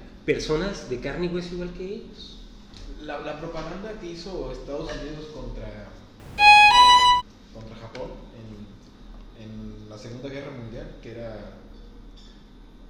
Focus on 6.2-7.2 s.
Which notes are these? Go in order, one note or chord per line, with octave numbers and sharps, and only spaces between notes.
G#5
B5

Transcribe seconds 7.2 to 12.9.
contra Japón en, en la Segunda Guerra Mundial, que era